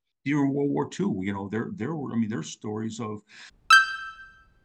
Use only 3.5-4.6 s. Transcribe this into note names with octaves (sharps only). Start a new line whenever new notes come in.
E6 G6